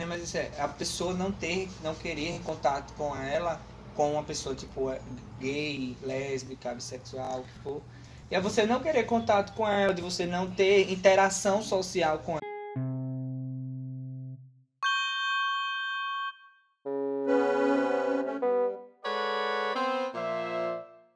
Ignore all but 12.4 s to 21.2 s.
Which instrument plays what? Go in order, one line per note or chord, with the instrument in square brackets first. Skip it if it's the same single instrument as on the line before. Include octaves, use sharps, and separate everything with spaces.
[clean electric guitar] G#4
C3
[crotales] C#6 G6 G7
[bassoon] C#3
[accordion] B3 C#4 B4
[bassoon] C3
[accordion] A3 C#4
[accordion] G3 [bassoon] B3
[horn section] G#3 A4 B4 C#5 D5 F#5
B3 C4 C5
A#2 F3 C5 D5 E5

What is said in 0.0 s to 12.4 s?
Mas isso é, a pessoa não ter, não querer contato com ela, com uma pessoa, tipo, é, gay, lésbica, bissexual, o que for. E é você não querer contato com ela, de você não ter interação social com